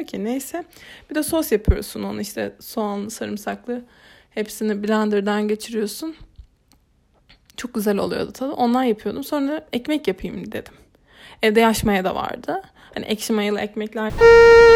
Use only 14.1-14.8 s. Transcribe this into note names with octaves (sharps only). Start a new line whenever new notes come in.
A#4